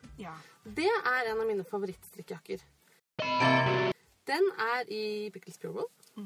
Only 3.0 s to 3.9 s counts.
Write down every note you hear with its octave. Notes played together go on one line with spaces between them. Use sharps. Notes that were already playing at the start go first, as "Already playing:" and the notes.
D#5 B5
C3 E3 A#3 E5 A6 D7
G3 F#4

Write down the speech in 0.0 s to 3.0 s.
ja. det er en av mine favorittstrikkejakker.